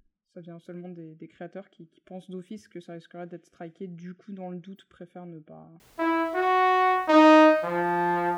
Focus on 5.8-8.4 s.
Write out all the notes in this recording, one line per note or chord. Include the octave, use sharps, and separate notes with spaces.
E4
F#4
D#4
F3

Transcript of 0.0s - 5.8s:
ça vient seulement des, des créateurs qui, qui pensent d'office que ça risquerait d'être striké, du coup, dans le doute, préfèrent ne pas.